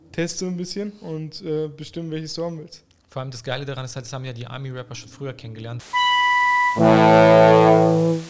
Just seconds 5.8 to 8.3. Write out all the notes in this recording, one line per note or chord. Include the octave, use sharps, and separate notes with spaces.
B5
A2 E3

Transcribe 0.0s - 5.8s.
teste ein bisschen und äh, bestimmen, welches du haben willst. Vor allem das Geile daran ist halt, das haben ja die Army-Rapper schon früher kennengelernt,